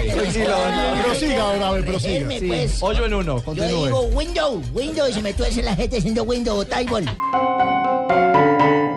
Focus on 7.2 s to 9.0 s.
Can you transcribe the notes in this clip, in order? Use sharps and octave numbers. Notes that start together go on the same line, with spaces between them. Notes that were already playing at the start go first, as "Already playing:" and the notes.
Already playing: C6
C4 F#5
G3 F#5
C4
F#3 F5
D3 B5
D3 B5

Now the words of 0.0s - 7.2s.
Prosiga, Don Abe, prosiga. Pues. Ocho en uno, Yo continúe. digo window, window, y se me tuerce la gente haciendo window o table.